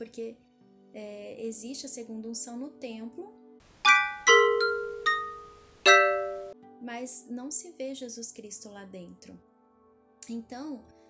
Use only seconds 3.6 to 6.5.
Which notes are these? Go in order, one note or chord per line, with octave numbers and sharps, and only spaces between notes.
G#5 D6 F#6 G6 B6 D7
G#4 A#4 C6 E6 B6
F6
D#6 A#6
G4 D5 F5 E6 G6 B6